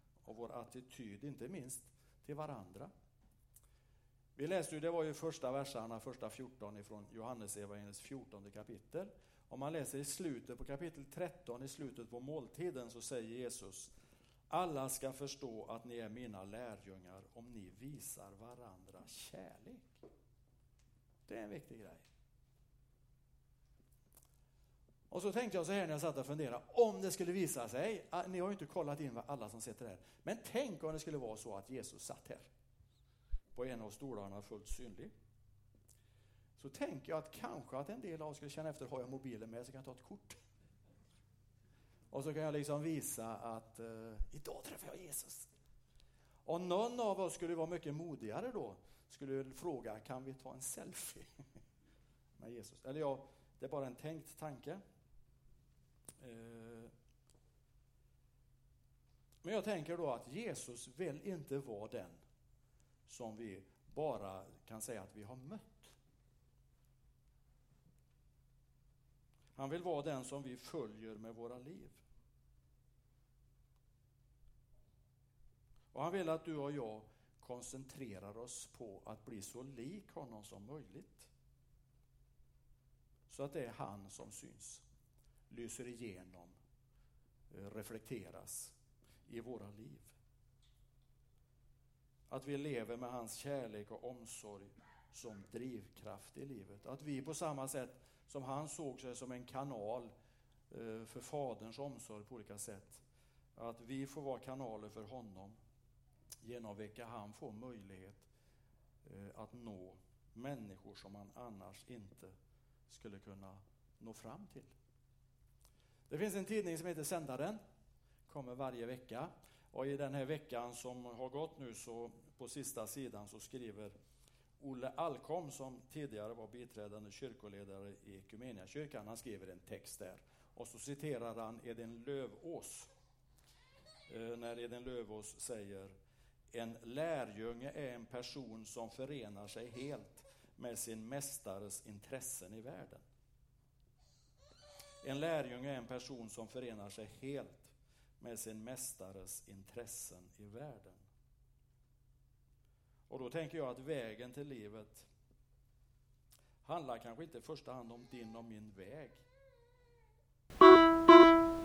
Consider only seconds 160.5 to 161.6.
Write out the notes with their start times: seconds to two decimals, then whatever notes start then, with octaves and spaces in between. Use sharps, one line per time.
160.61 E4 F#4
161.09 E4 F4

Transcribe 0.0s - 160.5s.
och vår attityd, inte minst till varandra. Vi läste ju, det var ju första verserna, första 14 ifrån Johannes evangeliets 14 kapitel. Om man läser i slutet på kapitel 13, i slutet på måltiden, så säger Jesus alla ska förstå att ni är mina lärjungar om ni visar varandra kärlek. Det är en viktig grej. Och så tänkte jag så här när jag satt och funderade, om det skulle visa sig, ah, ni har ju inte kollat in alla som sitter här, men tänk om det skulle vara så att Jesus satt här på en av stolarna fullt synlig. Så tänker jag att kanske att en del av oss skulle känna efter, har jag mobilen med så kan jag ta ett kort. Och så kan jag liksom visa att eh, idag träffar jag Jesus. Och någon av oss skulle vara mycket modigare då, skulle fråga, kan vi ta en selfie med Jesus? Eller ja, det är bara en tänkt tanke. Eh, men jag tänker då att Jesus vill inte vara den som vi bara kan säga att vi har mött. Han vill vara den som vi följer med våra liv. Och han vill att du och jag koncentrerar oss på att bli så lik honom som möjligt. Så att det är han som syns, lyser igenom, eh, reflekteras i våra liv. Att vi lever med hans kärlek och omsorg som drivkraft i livet. Att vi på samma sätt som han såg sig som en kanal eh, för Faderns omsorg på olika sätt, att vi får vara kanaler för honom genom vilka han får möjlighet eh, att nå människor som han annars inte skulle kunna nå fram till. Det finns en tidning som heter Sändaren, kommer varje vecka. Och i den här veckan som har gått nu så på sista sidan så skriver Olle Alkom som tidigare var biträdande kyrkoledare i Equmeniakyrkan, han skriver en text där. Och så citerar han Edin Lövås. Eh, när Edin Lövås säger en lärjunge är en person som förenar sig helt med sin mästares intressen i världen. En lärjunge är en person som förenar sig helt med sin mästares intressen i världen. Och då tänker jag att vägen till livet handlar kanske inte i första hand om din och min väg.